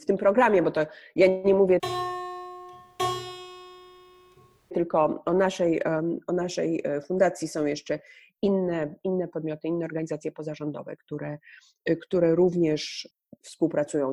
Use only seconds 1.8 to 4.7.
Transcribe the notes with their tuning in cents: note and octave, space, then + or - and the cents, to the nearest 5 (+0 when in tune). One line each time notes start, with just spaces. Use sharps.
F#4 -45
F#4 -30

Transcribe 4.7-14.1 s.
tylko o naszej, o naszej e, fundacji, są jeszcze inne, inne podmioty, inne organizacje pozarządowe, które, które również współpracują